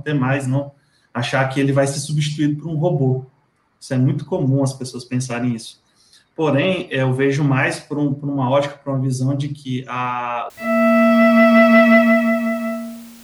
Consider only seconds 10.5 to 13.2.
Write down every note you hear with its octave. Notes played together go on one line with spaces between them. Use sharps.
A#3 E5